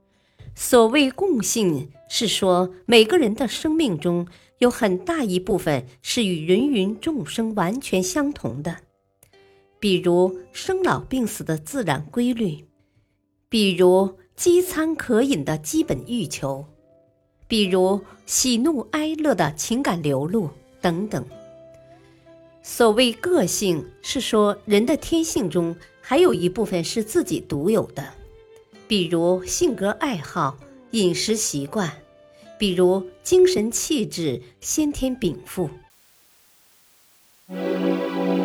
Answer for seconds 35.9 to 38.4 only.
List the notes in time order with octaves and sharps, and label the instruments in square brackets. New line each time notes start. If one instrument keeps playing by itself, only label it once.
[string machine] F#3 C#4 E4 G4 B4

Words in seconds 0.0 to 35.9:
所谓共性，是说每个人的生命中。有很大一部分是与芸芸众生完全相同的，比如生老病死的自然规律，比如饥餐渴饮的基本欲求，比如喜怒哀乐的情感流露等等。所谓个性，是说人的天性中还有一部分是自己独有的，比如性格爱好、饮食习惯。比如精神气质、先天禀赋